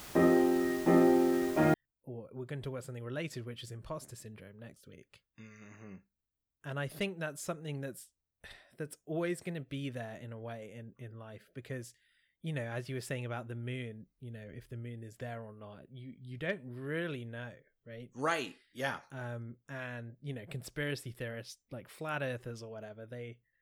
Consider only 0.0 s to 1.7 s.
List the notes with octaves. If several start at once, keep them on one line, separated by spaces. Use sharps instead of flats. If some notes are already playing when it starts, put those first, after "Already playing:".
F3 C4 G4 D#5
F3 C4 G4 D#5
D#3 A#3 F4 A#4 D#5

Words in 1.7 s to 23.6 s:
Or we're going to talk about something related, which is imposter syndrome next week. hmm And I think that's something that's that's always going to be there in a way in in life because you know as you were saying about the moon you know if the moon is there or not you you don't really know right Right. Yeah. um and you know conspiracy theorists like flat earthers or whatever they